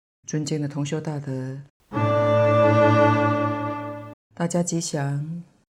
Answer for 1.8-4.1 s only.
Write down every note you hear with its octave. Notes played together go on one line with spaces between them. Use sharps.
A2 D4